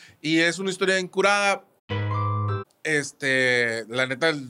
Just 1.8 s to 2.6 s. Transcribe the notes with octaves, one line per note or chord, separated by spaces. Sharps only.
G#2 B4 G#5
C6 D6
G4 E6